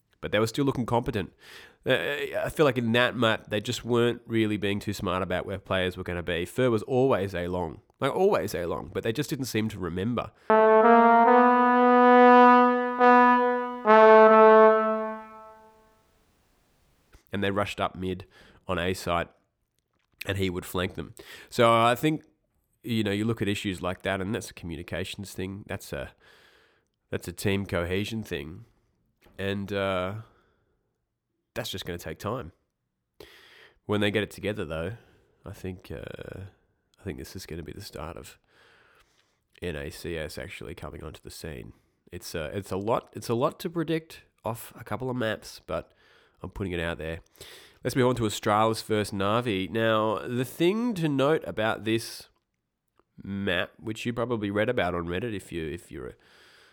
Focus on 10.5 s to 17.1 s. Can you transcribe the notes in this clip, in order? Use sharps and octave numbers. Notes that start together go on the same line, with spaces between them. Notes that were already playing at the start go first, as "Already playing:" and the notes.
Already playing: A3
A#3
B3
B3
A3
A3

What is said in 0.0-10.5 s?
but they were still looking competent. Uh, I feel like in that map, they just weren't really being too smart about where players were going to be. fer was always A long, like always A long, but they just didn't seem to remember.